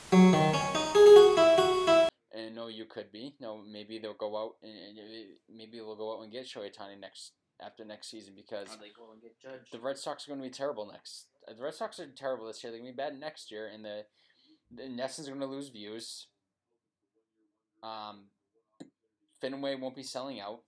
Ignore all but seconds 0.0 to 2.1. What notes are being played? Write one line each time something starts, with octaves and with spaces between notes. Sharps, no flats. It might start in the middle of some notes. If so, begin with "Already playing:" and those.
F#3
D#3
C#4
D#4
G#4
G#4
F#4
E4
F#4
E4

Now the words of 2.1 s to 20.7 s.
And no, you could be. No, maybe they'll go out and maybe they'll go out and get Shohei next after next season because Or they go and get judged. the Red Sox are going to be terrible next. uh, The Red Sox are terrible this year. They're going to be bad next year, and the the NESN's going to lose views. Um, Fenway won't be selling out.